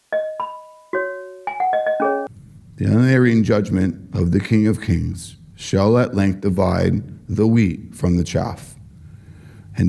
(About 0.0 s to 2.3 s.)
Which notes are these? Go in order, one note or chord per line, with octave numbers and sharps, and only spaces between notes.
D#5
B5
F#4 C#5
G#5
F#5
D#5
D#5
C#4 G#4 C#5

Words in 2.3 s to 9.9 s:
The unerring judgment of the King of Kings shall at length divide the wheat from the chaff and